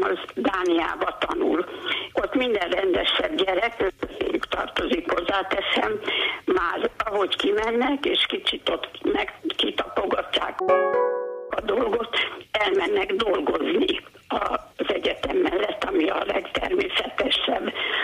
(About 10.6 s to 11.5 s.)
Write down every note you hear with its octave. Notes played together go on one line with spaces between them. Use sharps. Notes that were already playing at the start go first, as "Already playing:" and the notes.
Already playing: F#4
G#4 C#5
B4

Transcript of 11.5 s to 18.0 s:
a dolgot, elmennek dolgozni az egyetem mellett, ami a legtermészetesebb.